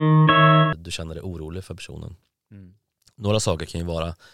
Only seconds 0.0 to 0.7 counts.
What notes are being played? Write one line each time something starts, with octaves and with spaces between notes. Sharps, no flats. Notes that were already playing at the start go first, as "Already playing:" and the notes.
Already playing: D#3
D#3 C#5 E5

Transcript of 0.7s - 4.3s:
du känner dig orolig för personen. Mm. Några saker kan ju vara,